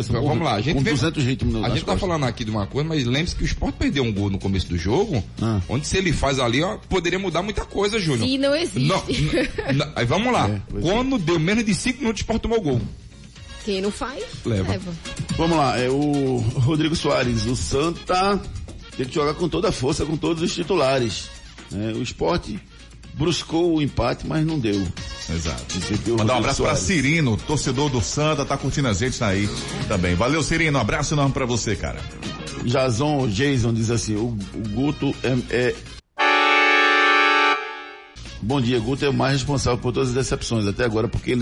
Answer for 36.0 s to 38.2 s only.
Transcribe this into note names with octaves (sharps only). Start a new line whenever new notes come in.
D4 F#4 G#4 A4 C#5 G5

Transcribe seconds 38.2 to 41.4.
Bom dia, Guto é o mais responsável por todas as decepções até agora, porque ele